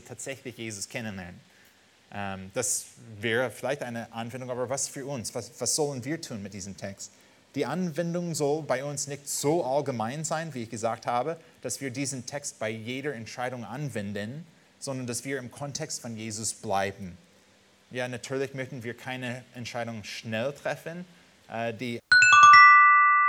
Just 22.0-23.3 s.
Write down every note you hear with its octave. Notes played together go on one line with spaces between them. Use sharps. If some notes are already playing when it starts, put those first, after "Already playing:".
F#6
E7
D6
D6
B6